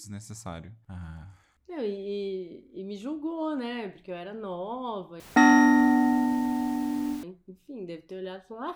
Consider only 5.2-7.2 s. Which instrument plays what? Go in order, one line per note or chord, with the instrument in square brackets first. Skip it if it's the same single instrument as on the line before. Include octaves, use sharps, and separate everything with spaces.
[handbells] B3 D4 A#6